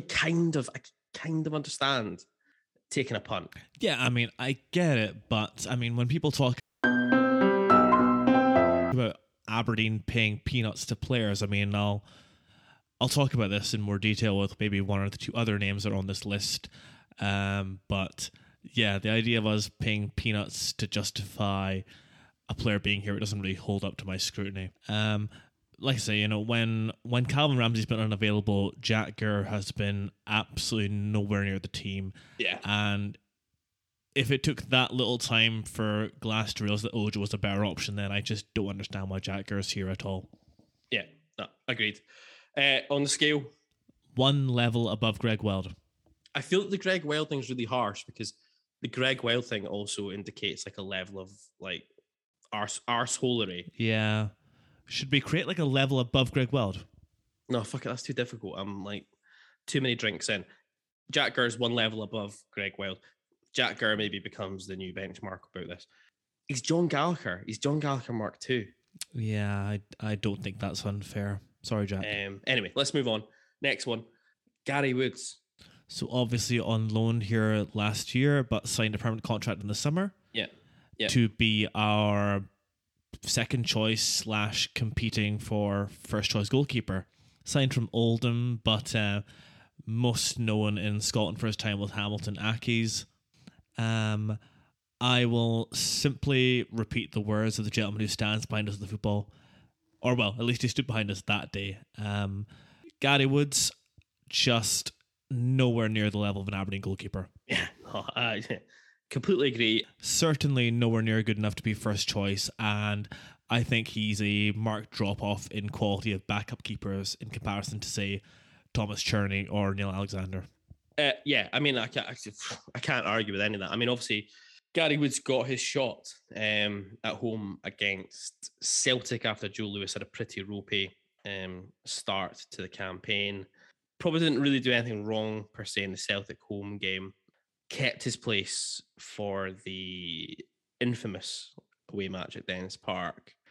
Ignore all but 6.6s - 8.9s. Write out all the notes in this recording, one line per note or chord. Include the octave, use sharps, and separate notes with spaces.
B2 G6
C4
G3
B1 E6
C6
B2
C4
G5
F2 E5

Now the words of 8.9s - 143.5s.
about Aberdeen paying peanuts to players, I mean, I'll I'll talk about this in more detail with maybe one or the two other names that are on this list. Um, but yeah, the idea of us paying peanuts to justify a player being here, it doesn't really hold up to my scrutiny. Um, like I say, you know, when when Calvin Ramsey's been unavailable, Jack Gurr has been absolutely nowhere near the team. Yeah. And if it took that little time for Glass to realize that Ojo was a better option, then I just don't understand why Jack Gurr's here at all. Yeah, no, agreed. Uh, on the scale, One level above Greg Weld. I feel that the Greg Wild thing's really harsh because the Greg Wild thing also indicates like a level of like arse arseholery. Yeah. Should we create like a level above Greg Weld? No, fuck it, that's too difficult. I'm like too many drinks in. Jack Gurr's one level above Greg Wild. Jack Gurr maybe becomes the new benchmark about this. He's John Gallagher. He's John Gallagher Mark II. Yeah, I, I don't think that's unfair. Sorry, Jack. Um, anyway, let's move on. Next one, Gary Woods. So obviously on loan here last year, but signed a permanent contract in the summer Yeah, yeah. to be our second choice slash competing for first choice goalkeeper. Signed from Oldham, but uh, most known in Scotland for his time with Hamilton Accies. Um, I will simply repeat the words of the gentleman who stands behind us in the football, or well, at least he stood behind us that day. Um, Gary Woods, just nowhere near the level of an Aberdeen goalkeeper. Yeah, no, I completely agree. Certainly nowhere near good enough to be first choice, and I think he's a marked drop off in quality of backup keepers in comparison to say Thomas Cherney or Neil Alexander. Uh, yeah, I mean, I can't, I can't argue with any of that. I mean, obviously, Gary Woods got his shot um, at home against Celtic after Joe Lewis had a pretty ropey um, start to the campaign. Probably didn't really do anything wrong per se in the Celtic home game. Kept his place for the infamous away match at Dens Park.